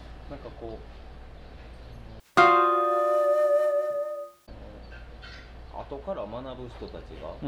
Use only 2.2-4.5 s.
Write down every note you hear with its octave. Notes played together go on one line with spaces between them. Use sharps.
F4 F#4 C5 D5 F5 D#6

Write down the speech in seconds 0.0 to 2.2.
なんかこう、